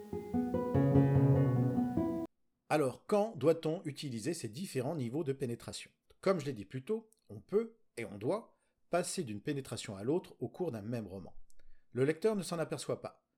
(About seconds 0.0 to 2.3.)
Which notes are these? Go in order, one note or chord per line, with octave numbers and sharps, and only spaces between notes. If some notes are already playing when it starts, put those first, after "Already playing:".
Already playing: G#3
G#4
B3
B4
C#3
C#3
B2
B2
B3
B3
E4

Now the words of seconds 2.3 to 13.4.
Alors, quand doit-on utiliser ces différents niveaux de pénétration? Comme je l'ai dit plus tôt, on peut, et on doit, passer d'une pénétration à l'autre au cours d'un même roman. Le lecteur ne s'en aperçoit pas.